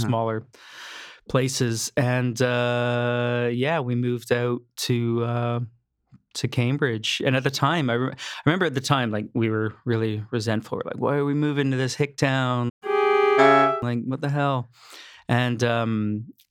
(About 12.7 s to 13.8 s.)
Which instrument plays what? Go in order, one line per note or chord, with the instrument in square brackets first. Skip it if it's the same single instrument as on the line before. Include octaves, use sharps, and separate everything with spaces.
[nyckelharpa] G4 G#4
[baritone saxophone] C#3 [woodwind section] E5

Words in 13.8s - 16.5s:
Like, what the hell? And um,